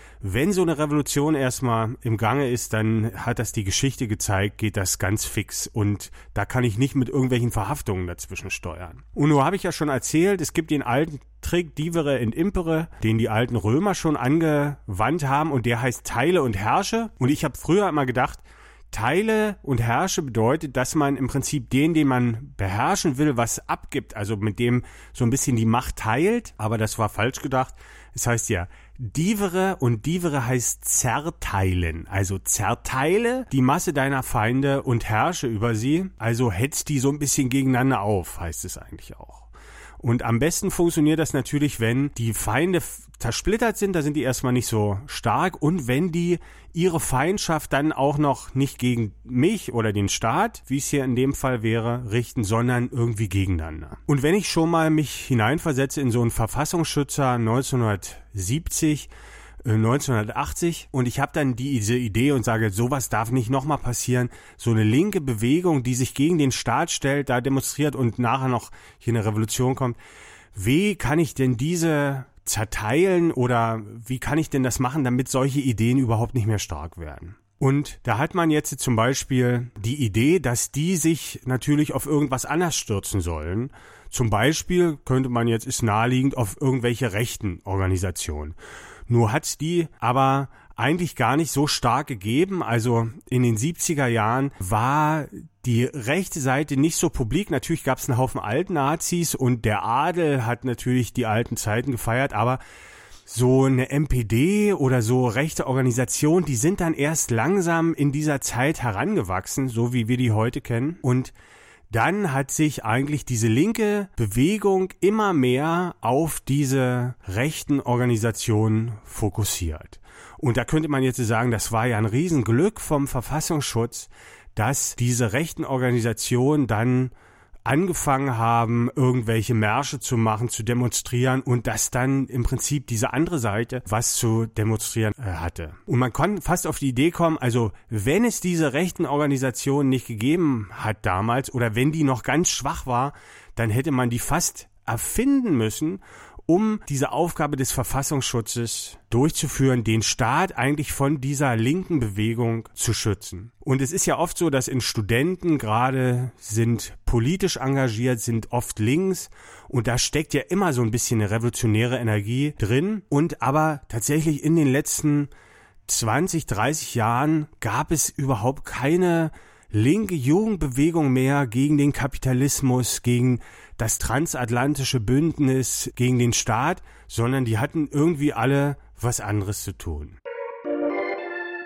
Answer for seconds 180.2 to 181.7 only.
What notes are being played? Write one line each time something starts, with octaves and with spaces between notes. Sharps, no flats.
A#4 B4 C#5
D4 F4 A#4 C#5 D5
F4 G4 B4 D5 C6
F4 A5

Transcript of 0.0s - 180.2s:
wenn so eine Revolution erstmal im Gange ist, dann hat das die Geschichte gezeigt, geht das ganz fix. Und da kann ich nicht mit irgendwelchen Verhaftungen dazwischen steuern. Und nur habe ich ja schon erzählt, es gibt den alten Trick Divere in Impere, den die alten Römer schon angewandt haben. Und der heißt Teile und Herrsche. Und ich habe früher immer gedacht, Teile und Herrsche bedeutet, dass man im Prinzip den, den man beherrschen will, was abgibt, also mit dem so ein bisschen die Macht teilt, aber das war falsch gedacht. Es heißt ja Divere und Divere heißt zerteilen. Also zerteile die Masse deiner Feinde und herrsche über sie. Also hetzt die so ein bisschen gegeneinander auf, heißt es eigentlich auch. Und am besten funktioniert das natürlich, wenn die Feinde zersplittert sind, da sind die erstmal nicht so stark und wenn die ihre Feindschaft dann auch noch nicht gegen mich oder den Staat, wie es hier in dem Fall wäre, richten, sondern irgendwie gegeneinander. Und wenn ich schon mal mich hineinversetze in so einen Verfassungsschützer 1970, 1980 äh, und ich habe dann diese Idee und sage, sowas darf nicht nochmal passieren. So eine linke Bewegung, die sich gegen den Staat stellt, da demonstriert und nachher noch hier eine Revolution kommt. Wie kann ich denn diese zerteilen oder wie kann ich denn das machen, damit solche Ideen überhaupt nicht mehr stark werden? Und da hat man jetzt zum Beispiel die Idee, dass die sich natürlich auf irgendwas anders stürzen sollen. Zum Beispiel könnte man jetzt, ist naheliegend, auf irgendwelche rechten Organisationen. Nur hat's die aber eigentlich gar nicht so stark gegeben. Also in den 70er Jahren war die rechte Seite nicht so publik. Natürlich gab es einen Haufen alten Nazis und der Adel hat natürlich die alten Zeiten gefeiert, aber so eine MPD oder so rechte Organisation, die sind dann erst langsam in dieser Zeit herangewachsen, so wie wir die heute kennen. Und dann hat sich eigentlich diese linke Bewegung immer mehr auf diese rechten Organisationen fokussiert. Und da könnte man jetzt sagen, das war ja ein Riesenglück vom Verfassungsschutz, dass diese rechten Organisationen dann angefangen haben, irgendwelche Märsche zu machen, zu demonstrieren und dass dann im Prinzip diese andere Seite was zu demonstrieren äh, hatte. Und man kann fast auf die Idee kommen, also wenn es diese rechten Organisationen nicht gegeben hat damals oder wenn die noch ganz schwach war, dann hätte man die fast erfinden müssen um diese Aufgabe des Verfassungsschutzes durchzuführen, den Staat eigentlich von dieser linken Bewegung zu schützen. Und es ist ja oft so, dass in Studenten gerade sind politisch engagiert, sind oft links und da steckt ja immer so ein bisschen eine revolutionäre Energie drin und aber tatsächlich in den letzten 20, 30 Jahren gab es überhaupt keine linke Jugendbewegung mehr gegen den Kapitalismus, gegen das transatlantische Bündnis, gegen den Staat, sondern die hatten irgendwie alle was anderes zu tun.